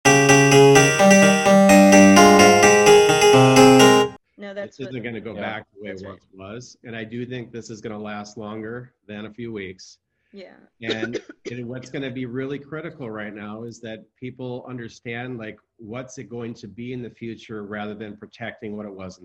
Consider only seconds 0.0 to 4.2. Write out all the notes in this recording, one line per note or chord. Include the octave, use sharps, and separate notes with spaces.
C#3 G4
C#3 G4
C#3 G#4
D#3 G4
G3
G4
D#3
G3
G2 D#5
G2 G4
G#3 F4
G#2 F4
G#2 G4
D#3 G#4
D#3
G#4
C3
C4 G#4
G#3 A#4